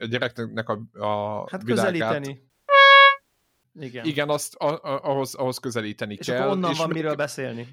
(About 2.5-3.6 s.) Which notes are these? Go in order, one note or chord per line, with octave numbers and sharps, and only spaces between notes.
C#5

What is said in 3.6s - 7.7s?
Igen, igen azt a, a, ahhoz, ahhoz közelíteni és kell. És onnan és van meg, miről beszélni.